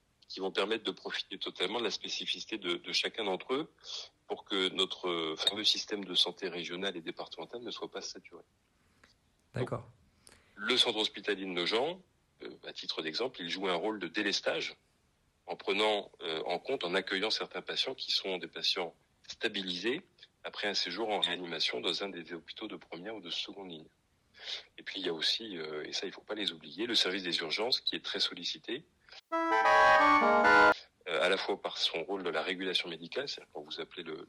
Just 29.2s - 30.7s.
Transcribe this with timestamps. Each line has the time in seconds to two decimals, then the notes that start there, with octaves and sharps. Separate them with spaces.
29.32 E4 E5
29.51 A4 G5 B5
29.65 C#5 D#5 G5 G#5 B5
30.00 D4 D5 C#6
30.21 G#3 A#3
30.44 G#3 D#4 B4 F5 A5 F#6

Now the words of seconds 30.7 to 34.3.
à la fois par son rôle de la régulation médicale, c'est-à-dire quand vous appelez le,